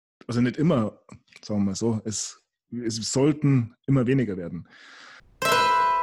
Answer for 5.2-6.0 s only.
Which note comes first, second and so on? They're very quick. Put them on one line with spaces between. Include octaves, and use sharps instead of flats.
C5 E5 C6 B4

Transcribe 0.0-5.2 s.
also nicht immer, sagen wir mal so, es, es sollten immer weniger werden.